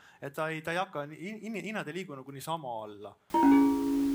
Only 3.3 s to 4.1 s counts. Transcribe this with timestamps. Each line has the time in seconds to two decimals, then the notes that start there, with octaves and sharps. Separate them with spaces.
3.34 E4
3.43 C#4
3.52 G#4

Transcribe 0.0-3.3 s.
et ta ei, ta ei hakka, hinnad ei liigu nagu niisama alla.